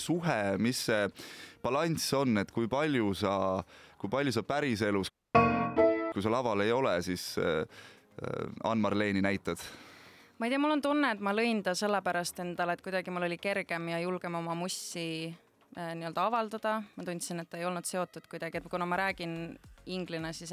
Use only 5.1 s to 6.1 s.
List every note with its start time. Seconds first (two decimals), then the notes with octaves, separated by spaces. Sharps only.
5.35 F1 A#3 F5 C#6 D#7
5.76 E4 A4 E5